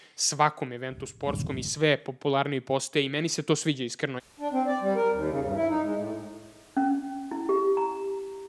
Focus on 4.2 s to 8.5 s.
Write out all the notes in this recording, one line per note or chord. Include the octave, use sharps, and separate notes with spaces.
D4
C4
D5
G3
A#4
D#2
C#3
G2
E4
D#4
G#3
A2
C#4
E4
G4
A#5